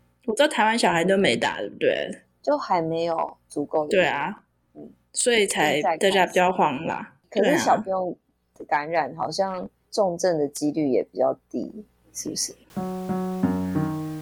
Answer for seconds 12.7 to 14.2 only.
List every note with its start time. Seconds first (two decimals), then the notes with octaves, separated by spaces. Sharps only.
12.77 F#3
13.09 F#3
13.43 F#2
13.75 D#3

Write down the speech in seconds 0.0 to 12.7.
我知道台湾小孩都没打，对不对？就还没有足够的。对啊，嗯，所以才大家比较慌啦。可是小朋友感染好像重症的几率也比较低，是不是？